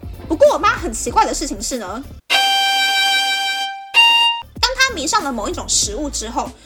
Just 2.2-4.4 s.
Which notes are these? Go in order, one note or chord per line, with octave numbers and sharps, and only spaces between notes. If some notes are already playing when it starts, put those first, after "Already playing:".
G5
A#5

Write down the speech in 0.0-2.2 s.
不过我妈很奇怪的事情是呢，